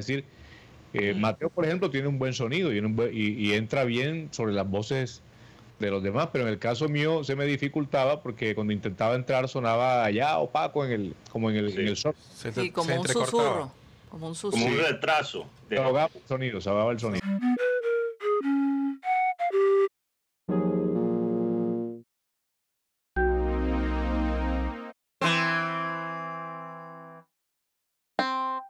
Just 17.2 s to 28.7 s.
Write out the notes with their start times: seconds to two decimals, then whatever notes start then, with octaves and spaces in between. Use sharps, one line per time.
17.22 G3
17.40 B3
17.58 B4
17.82 A#4
18.22 G#4
18.42 C#4
19.04 F#5
19.39 F5
19.52 G4
20.48 D#2 F3 F#3 G#4
20.95 A#2
23.16 B1 A#3 C4 D#4 F#4 G5 G6
25.21 E3 C4
28.19 C4